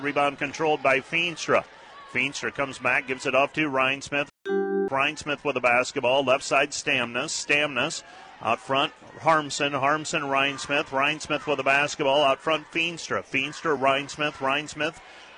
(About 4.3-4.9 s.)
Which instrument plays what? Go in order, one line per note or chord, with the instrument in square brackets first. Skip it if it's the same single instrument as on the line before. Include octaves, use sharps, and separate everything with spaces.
[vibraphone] G3 D4 F4 G4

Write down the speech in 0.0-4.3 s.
Rebound controlled by Feenstra. Feenstra comes back, gives it off to Rhinesmith.